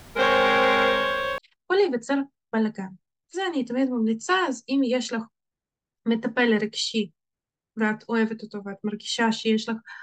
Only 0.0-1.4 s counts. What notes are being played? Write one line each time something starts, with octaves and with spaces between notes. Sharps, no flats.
G#3 C4 A#4 C5 C#5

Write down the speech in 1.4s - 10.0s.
יכול להיווצר בלאגן. זה אני תמיד ממליצה, אז אם יש לך מטפל רגשי ואת אוהבת אותו ואת מרגישה שיש לך